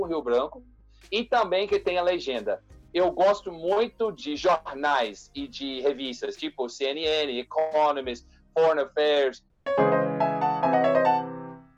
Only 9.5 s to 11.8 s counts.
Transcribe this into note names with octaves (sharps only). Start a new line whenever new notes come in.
C#5
C#3 E3 G#3 G#4 C5
C5 D#5
E5 G#5
F#5 A5
C3 E3 C4 E5 G#5
D#5 F#5
C#5 E5
C5 D#5
F#5 A5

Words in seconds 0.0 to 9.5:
o Rio Branco e também que tenha legenda. Eu gosto muito de jornais e de revistas, tipo CNN, Economist, Foreign Affairs.